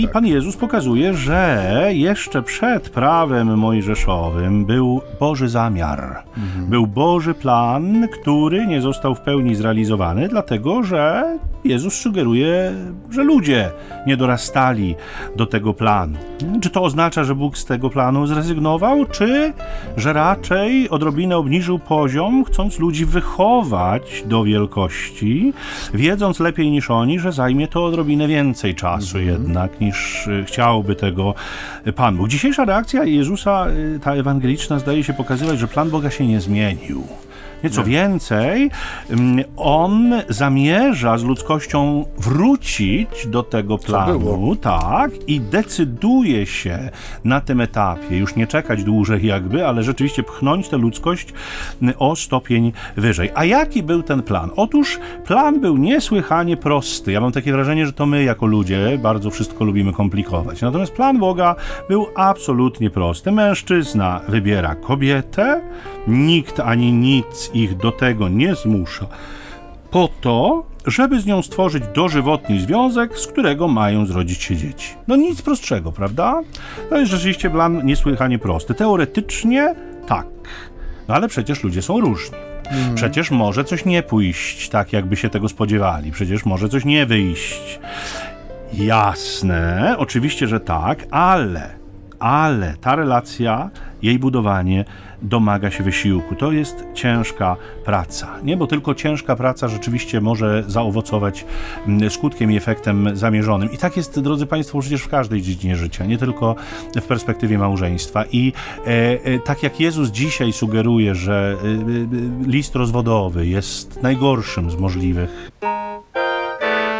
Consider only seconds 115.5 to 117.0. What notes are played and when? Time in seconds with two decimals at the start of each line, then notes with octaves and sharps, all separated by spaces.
115.62 G#3 G#4 A#5
116.16 F4 A#4 C5 D#5 G5
116.61 E2 A3 B3 D5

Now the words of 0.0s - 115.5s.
I tak. Pan Jezus pokazuje, że jeszcze przed prawem mojżeszowym był Boży zamiar. Mhm. Był Boży plan, który nie został w pełni zrealizowany, dlatego że Jezus sugeruje, że ludzie nie dorastali do tego planu. Czy to oznacza, że Bóg z tego planu zrezygnował, czy że raczej odrobinę obniżył poziom, chcąc ludzi wychować do wielkości, wiedząc lepiej niż oni, że zajmie to odrobinę więcej czasu mhm. jednak niż y, chciałby tego Pan Bóg. Dzisiejsza reakcja Jezusa, y, ta ewangeliczna, zdaje się pokazywać, że plan Boga się nie zmienił. Nieco więcej, mm, on zamierza z ludzkością wrócić do tego planu, tak, i decyduje się na tym etapie, już nie czekać dłużej jakby, ale rzeczywiście pchnąć tę ludzkość mm, o stopień wyżej. A jaki był ten plan? Otóż plan był niesłychanie prosty. Ja mam takie wrażenie, że to my jako ludzie bardzo wszystko lubimy komplikować. Natomiast plan Boga był absolutnie prosty. Mężczyzna wybiera kobietę, nikt ani nic ich do tego nie zmusza, po to, żeby z nią stworzyć dożywotni związek, z którego mają zrodzić się dzieci. No nic prostszego, prawda? To jest rzeczywiście plan niesłychanie prosty. Teoretycznie tak, no ale przecież ludzie są różni. Mhm. Przecież może coś nie pójść tak, jakby się tego spodziewali. Przecież może coś nie wyjść. Jasne, oczywiście, że tak, ale, ale ta relacja, jej budowanie domaga się wysiłku. To jest ciężka praca. Nie, bo tylko ciężka praca rzeczywiście może zaowocować mm, skutkiem i efektem zamierzonym. I tak jest, drodzy Państwo, przecież w każdej dziedzinie życia, nie tylko w perspektywie małżeństwa. I e, e, tak jak Jezus dzisiaj sugeruje, że e, e list rozwodowy jest najgorszym z możliwych